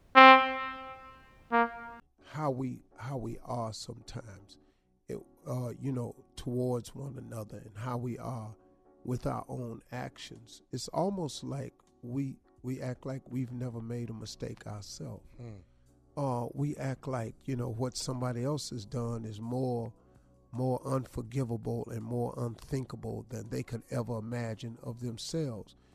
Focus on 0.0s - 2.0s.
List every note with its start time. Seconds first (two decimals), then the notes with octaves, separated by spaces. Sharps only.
0.15 C4
1.52 A#3